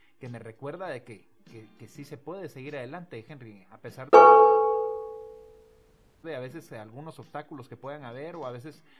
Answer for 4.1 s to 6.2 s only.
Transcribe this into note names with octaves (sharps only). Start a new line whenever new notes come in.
A4 B4 G#5 C#6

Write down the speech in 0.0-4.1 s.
que me recuerda de que que, que, sí se puede seguir adelante, Henry, a pesar